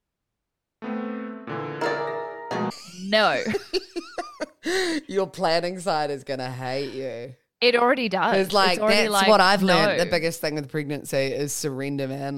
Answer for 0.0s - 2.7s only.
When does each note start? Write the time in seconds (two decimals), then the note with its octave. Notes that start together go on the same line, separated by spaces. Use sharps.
0.82 A3 B3 C4
1.47 A#2 D3 E3
1.81 E4 G#4 A#4 D5
2.07 A#6
2.51 B2 F3 G#3 A3 G#4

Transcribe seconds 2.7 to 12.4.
no. your planning side is gonna hate you. It already does. Because like already that's like, what I've learned. no. The biggest thing with pregnancy is surrender, man.